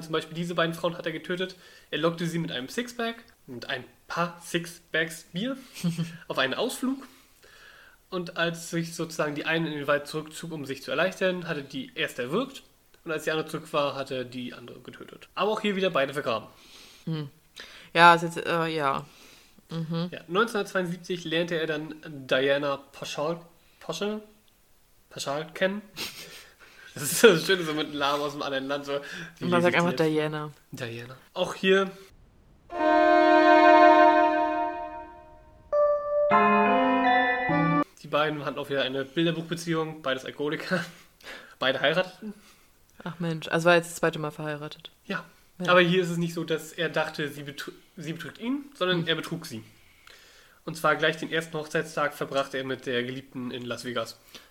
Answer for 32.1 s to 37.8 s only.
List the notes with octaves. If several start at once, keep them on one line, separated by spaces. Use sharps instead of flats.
D#4 F4
D5
G#3 G#4 F5 A5 C6 E6
C4 B4
F#5 A6 B6
E3 D4 D5 G#5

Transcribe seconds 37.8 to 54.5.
die beiden hatten auch wieder eine Bilderbuchbeziehung, beides Alkoholiker. Beide heirateten. Ach Mensch, also war jetzt das zweite Mal verheiratet. Ja. Ja. Aber hier ist es nicht so, dass er dachte, sie, betru sie betrügt ihn, sondern Hm. er betrug sie. Und zwar gleich den ersten Hochzeitstag verbrachte er mit der Geliebten in Las Vegas.